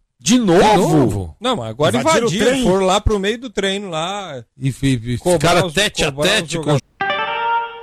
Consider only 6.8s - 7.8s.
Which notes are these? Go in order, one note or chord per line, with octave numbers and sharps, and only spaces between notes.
G4
D5
A4
A#4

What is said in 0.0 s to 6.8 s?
De novo? Não, mas agora Invadiram o invadiram, treino? foram lá pro meio do treino lá. E, e, e os- tete a tete com os jogadores.